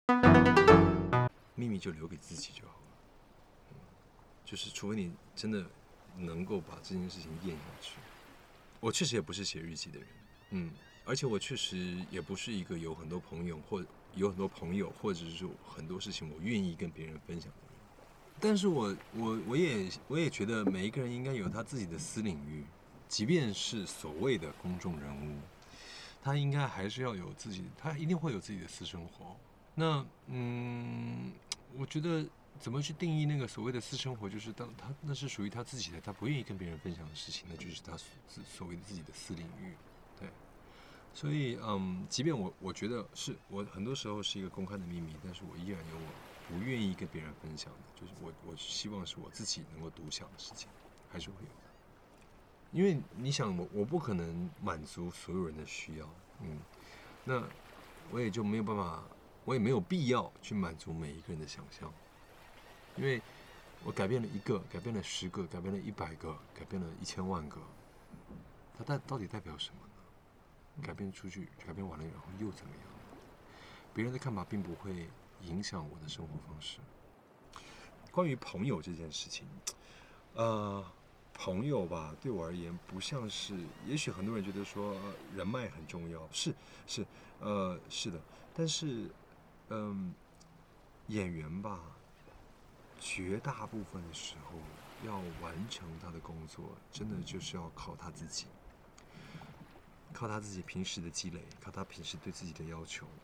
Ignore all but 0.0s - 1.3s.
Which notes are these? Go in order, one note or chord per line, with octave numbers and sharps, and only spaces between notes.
B3
G1 F#2 E3 B3
B3
B3
G4
G1 F#2 E3 A4
B2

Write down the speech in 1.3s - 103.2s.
秘密就留给自己就好了。就是除非你真的能够把这件事情咽下去。我确实也不是写日记的人。嗯，而且我确实也不是一个有很多朋友或有很多朋友，或者是说很多事情我愿意跟别人分享的人。但是我我我也我也觉得每一个人应该有他自己的私领域，即便是所谓的公众人物，他应该还是要有自己，他一定会有自己的私生活。那嗯，我觉得怎么去定义那个所谓的私生活，就是当他那是属于他自己的，他不愿意跟别人分享的事情，那就是他所所谓的自己的私领域。对，所以嗯，即便我我觉得是我很多时候是一个公开的秘密，但是我依然有我不愿意跟别人分享的，就是我我希望是我自己能够独享的事情，还是会有的。因为你想，我我不可能满足所有人的需要，嗯，那我也就没有办法，我也没有必要去满足每一个人的想象，因为我改变了一个，改变了十个，改变了一百个，改变了一千万个，它代到底代表什么？改变出去，改变完了，然后又怎么样？别人的看法并不会影响我的生活方式。关于朋友这件事情，呃，朋友吧，对我而言不像是，也许很多人觉得说人脉很重要，是是，呃，是的，但是，嗯，演员吧，绝大部分的时候要完成他的工作，真的就是要靠他自己。靠他自己平时的积累，靠他平时对自己的要求，